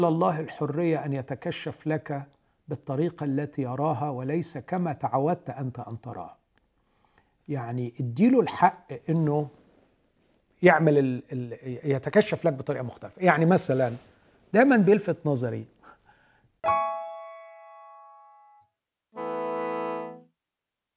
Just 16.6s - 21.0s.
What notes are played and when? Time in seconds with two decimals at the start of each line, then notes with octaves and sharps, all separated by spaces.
16.64 E5 G#5 C#6
19.16 E3 A3 B3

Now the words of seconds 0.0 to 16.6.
لله الحرية أن يتكشف لك بالطريقة التي يراها وليس كما تعودت أنت أن تراه يعني اديله الحق أنه يعمل ال ال يتكشف لك بطريقة مختلفة. يعني مثلا دايما بيلفت نظري